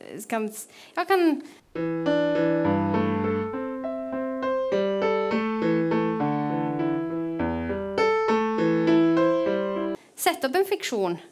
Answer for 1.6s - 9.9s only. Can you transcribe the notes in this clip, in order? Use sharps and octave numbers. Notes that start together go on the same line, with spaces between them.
E3
D4
E3
G2
A3
A4
C4
E5
C4
C5
G3
A4
A3
E3
A3
D3
E3
E4
E3
E2
G3
A4
A3
E3
E4
C5
G3
E4